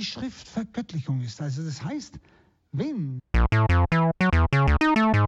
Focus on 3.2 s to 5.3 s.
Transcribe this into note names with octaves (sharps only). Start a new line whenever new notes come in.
A#1
A2
F2
E3
F#3
E2
C#3
D2
D#4
A3
G#2